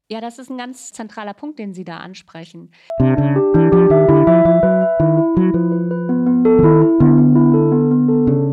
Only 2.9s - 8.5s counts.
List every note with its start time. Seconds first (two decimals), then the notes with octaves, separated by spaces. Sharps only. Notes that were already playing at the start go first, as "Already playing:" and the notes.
Already playing: E5
3.00 C3 D4
3.17 C#3 D4
3.36 G4
3.54 E3 D4
3.72 F3 G4
3.90 D#3 E5
4.08 D3 E4
4.27 F3 E5
4.45 F3 E5
4.63 F#3 B4
4.81 E5
5.00 D#3 E4
5.17 E4
5.35 F#3 E4
5.54 F3 B4
5.72 B4
5.91 B4
6.09 B3
6.27 B3
6.45 A4
6.59 E3
6.63 D#3 E4
6.82 E4
7.00 D3 B3
7.18 B3
7.36 E4
7.54 A4
7.72 B3
7.91 B3
8.08 A4
8.27 C#3 D4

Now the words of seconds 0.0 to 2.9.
Ja, das ist ein ganz zentraler Punkt, den Sie da ansprechen.